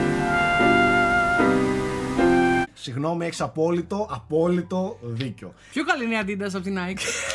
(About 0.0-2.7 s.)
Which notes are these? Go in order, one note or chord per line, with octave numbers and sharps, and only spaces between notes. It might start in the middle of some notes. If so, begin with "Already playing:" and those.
Already playing: D#2 D3 G3 C4 F4
F5
B2 G3 D4 F4
C3 G3 B3 D#4
C3 F3 C4 F4 G5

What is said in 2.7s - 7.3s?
συγγνώμη έχεις απόλυτο, απόλυτο δίκιο Πιο καλή είναι η Adidas από την Nike;